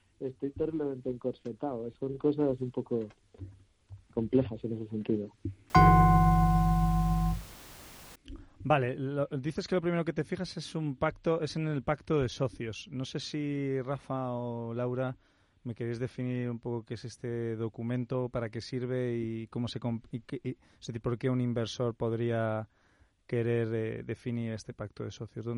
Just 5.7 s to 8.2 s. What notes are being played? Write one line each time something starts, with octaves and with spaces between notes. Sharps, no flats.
G1 E3 F#5 C6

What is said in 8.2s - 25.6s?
Vale, dices que lo primero que te fijas es un pacto, es en el pacto de socios. No sé si Rafa o Laura me queréis definir un poco qué es este documento, para qué sirve y cómo se y, por qué un inversor podría querer eh, definir este pacto de socios.